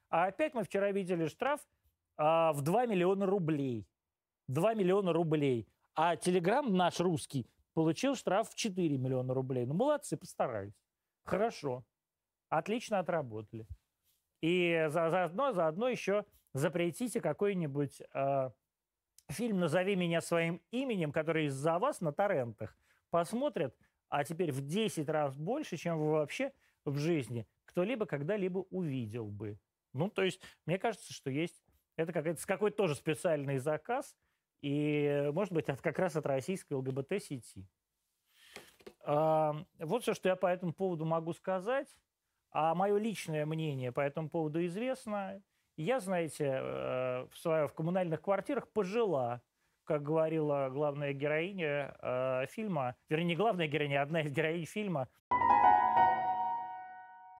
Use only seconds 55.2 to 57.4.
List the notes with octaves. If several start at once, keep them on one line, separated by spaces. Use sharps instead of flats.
B5
A#5
G#5 B5
F#5 A#5
F#5 A#5